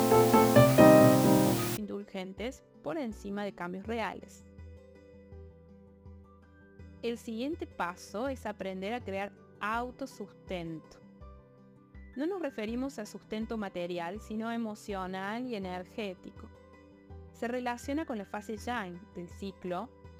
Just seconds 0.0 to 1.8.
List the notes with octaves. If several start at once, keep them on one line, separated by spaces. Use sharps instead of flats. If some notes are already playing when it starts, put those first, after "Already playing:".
Already playing: A#2 A3 C4
A#2 A4
A3 C4 A4
C3 D5
D#3 G3 C4 D#4 D#5
C3
D#3 G3 C4 D#4
A#2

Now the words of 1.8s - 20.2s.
indulgentes por encima de cambios reales. El siguiente paso es aprender a crear autosustento. No nos referimos a sustento material, sino emocional y energético. Se relaciona con la fase yang del ciclo,